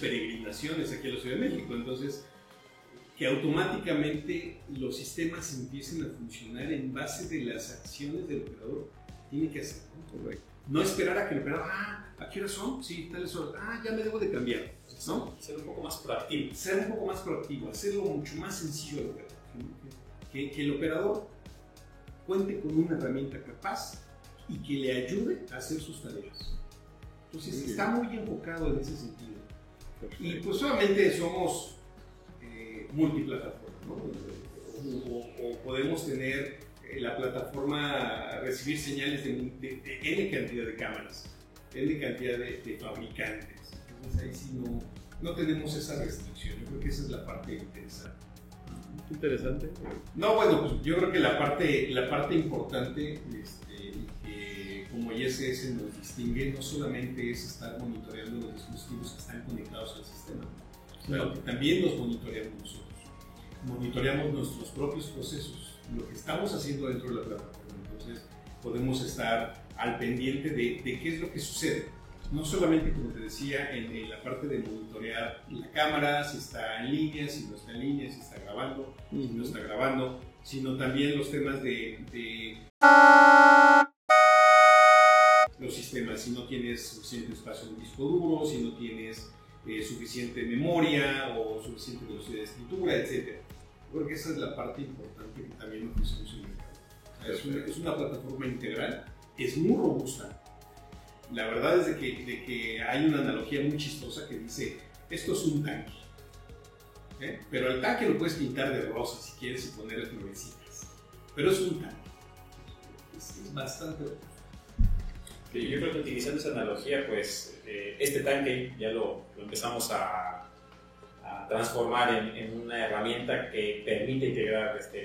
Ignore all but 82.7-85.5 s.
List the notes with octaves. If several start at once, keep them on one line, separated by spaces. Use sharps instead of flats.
C#4 D4
D#5 F#5